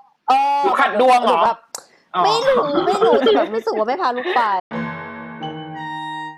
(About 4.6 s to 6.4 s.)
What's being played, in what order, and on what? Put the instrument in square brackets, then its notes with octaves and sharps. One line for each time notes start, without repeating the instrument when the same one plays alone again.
[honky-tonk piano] F#1 E3 C6
[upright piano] D#3 G5 F#7
[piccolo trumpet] A#5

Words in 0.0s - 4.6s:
เออหรือขัดดวงเหรอแบบอ๋อไม่รู้ไม่รู้แต่แบบรู้สึกว่าไม่พาลูกไป